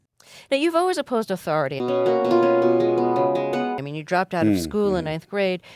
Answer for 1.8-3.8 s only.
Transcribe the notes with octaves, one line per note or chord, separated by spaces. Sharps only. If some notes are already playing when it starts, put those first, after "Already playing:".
Already playing: B2
C#4
A#3 F#4
B2
F4
C#4
B2
G#3
B3
C#3
G#3
B3 F#5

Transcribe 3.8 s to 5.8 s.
I mean, you dropped out of Mm, school in ninth grade.